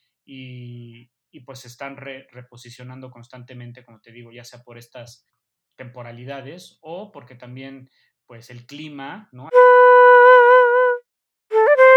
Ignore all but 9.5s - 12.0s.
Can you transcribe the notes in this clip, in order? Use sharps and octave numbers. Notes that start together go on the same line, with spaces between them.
B4
A4
D5
C5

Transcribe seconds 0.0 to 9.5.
y, pues se están reposicionando constantemente, como te digo, ya sea por estas temporalidades o porque también pues el clima, ¿no?